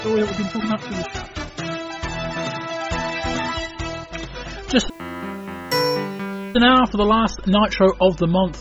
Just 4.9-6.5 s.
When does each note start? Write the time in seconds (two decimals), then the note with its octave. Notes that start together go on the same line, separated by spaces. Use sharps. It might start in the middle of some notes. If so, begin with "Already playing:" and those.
Already playing: E4
5.00 F2
5.23 G3
5.47 F2
5.71 D3 B4
5.96 G3
6.19 G3